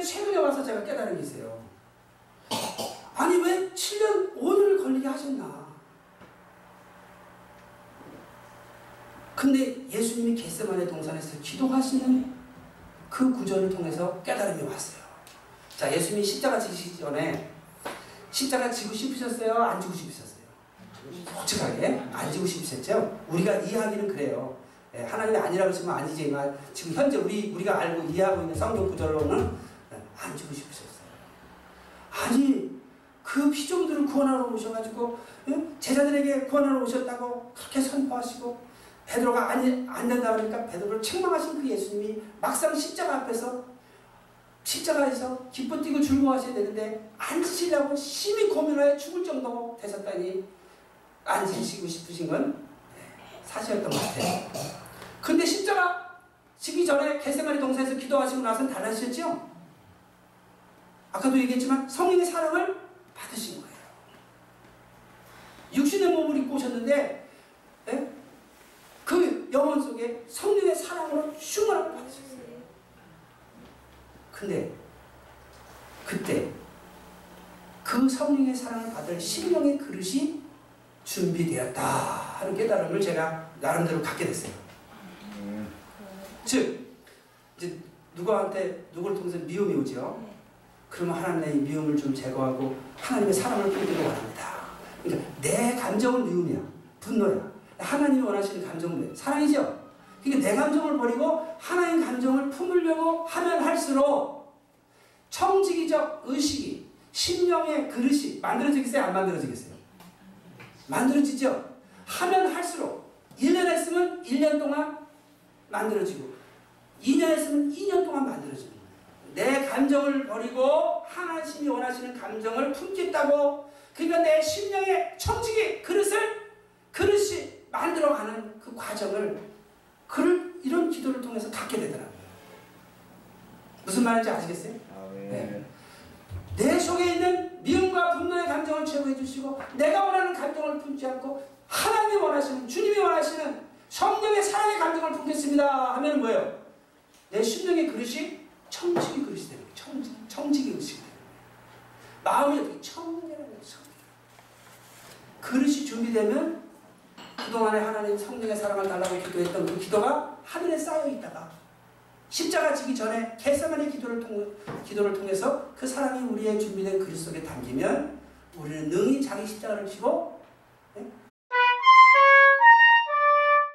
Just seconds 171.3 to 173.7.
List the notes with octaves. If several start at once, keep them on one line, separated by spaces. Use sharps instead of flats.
B4
C6
C#5
A#5
D5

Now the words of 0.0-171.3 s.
최근에 와서 제가 깨달은 게 있어요. 아니 왜 7년, 5년을 걸리게 하셨나? 근데 예수님이 겟세만의 동산에서 기도하시는 그 구절을 통해서 깨달음이 왔어요. 자, 예수님이 십자가 지시기 전에 십자가 지고 싶으셨어요? 안 지고 싶으셨어요? 솔직하게 안 지고 싶으셨죠? 우리가 이해하기는 그래요. 예, 하나님이 아니라고 했으면 아니지만 지금 현재 우리 우리가 알고 이해하고 있는 성경 구절로는 예, 안 지고 싶으셨어요. 아니 그 피조물들을 구원하러 오셔가지고 예? 제자들에게 구원하러 오셨다고 그렇게 선포하시고 베드로가 안, 안 된다 그러니까 베드로를 책망하신 그 예수님이 막상 십자가 앞에서 십자가에서 기뻐 뛰고 즐거워하셔야 되는데 앉으시려고 심히 고민하여 죽을 정도로 되셨다니 앉으시고 싶으신 건 사실이었던 것 같아요. 근데 십자가 지기 전에 겟세마니 동산에서 기도하시고 나서는 달라지셨죠? 아까도 얘기했지만 성령의 사랑을 받으신 거예요. 육신의 몸을 입고 오셨는데 예? 그 영혼 속에 성령의 사랑으로 충만함을 받으셨어요. 근데 그때 그 성령의 사랑을 받을 심령의 그릇이 준비되었다 하는 깨달음을 제가 나름대로 갖게 됐어요. 즉 이제 누구한테 누구를 통해서 미움이 오죠. 그러면 하나님의 미움을 좀 제거하고 하나님의 사랑을 품기를 원합니다. 그러니까 내 감정은 미움이야, 분노야. 하나님이 원하시는 감정은 사랑이죠. 그러니까 내 감정을 버리고 하나님 감정을 품으려고 하면 할수록 청지기적 의식이 심령의 그릇이 만들어지겠어요? 안 만들어지겠어요? 만들어지죠? 하면 할수록 1년 했으면 1년 동안 만들어지고 2년 했으면 2년 동안 만들어지는 거예요. 내 감정을 버리고 하나님이 원하시는 감정을 품겠다고 그러니까 내 심령의 청지기 그릇을 그릇이 만들어가는 그 과정을 그를 이런 기도를 통해서 갖게 되더라고요. 무슨 말인지 아시겠어요? 네. 내 속에 있는 미움과 분노의 감정을 제거해 주시고 내가 원하는 감정을 품지 않고 하나님이 원하시는 주님이 원하시는 성령의 사랑의 감정을 품겠습니다 하면 뭐예요? 내 심령의 그릇이 청지기 그릇이 되는 거예요. 청지, 청지기 의식이 되는 거예요. 마음이 어떻게 청결하는 거예요. 그릇이 준비되면 그동안에 하나님 성령의 사랑을 달라고 기도했던 그 기도가 하늘에 쌓여 있다가 십자가 지기 전에 개사만의 기도를, 통, 기도를 통해서 그 사랑이 우리의 준비된 그릇 속에 담기면 우리는 능히 자기 십자가를 지고 네?